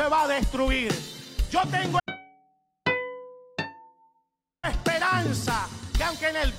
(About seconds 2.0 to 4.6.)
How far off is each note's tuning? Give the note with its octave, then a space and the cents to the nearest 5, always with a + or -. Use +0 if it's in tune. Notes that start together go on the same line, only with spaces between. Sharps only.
F#5 +40
B4 +25
A5 +35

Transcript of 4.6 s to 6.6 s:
esperanza que aunque en el